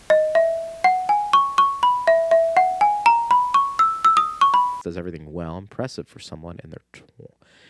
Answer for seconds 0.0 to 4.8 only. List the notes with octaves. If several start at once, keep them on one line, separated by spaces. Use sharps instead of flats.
D#5
E5
F#5
G#5
C#6
C#6
B5
E5
E5
F#5
G#5
A#5
B5
C#6
E6
E6
D#6
C#6
B5